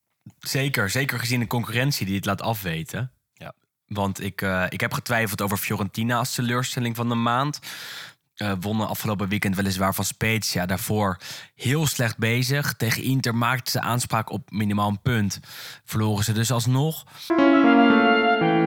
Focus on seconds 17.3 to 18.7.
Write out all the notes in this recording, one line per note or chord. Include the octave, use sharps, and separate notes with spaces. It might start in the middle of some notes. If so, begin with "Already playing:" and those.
Already playing: E4 F4
C#4
E5
A#3 F5
F5
A3
E3 G5